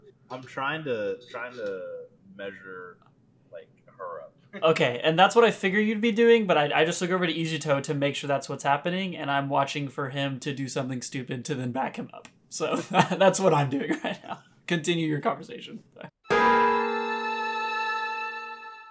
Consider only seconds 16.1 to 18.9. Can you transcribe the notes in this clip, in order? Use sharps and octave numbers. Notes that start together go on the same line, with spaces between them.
A#3 G#4 A#4 B4 G5 A5 E6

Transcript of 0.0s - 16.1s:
I'm trying to trying to measure like her up. Okay, and that's what I figure you'd be doing, but I, I just look over to Izuto to make sure that's what's happening, and I'm watching for him to do something stupid to then back him up. So that's what I'm doing right now. Continue your conversation.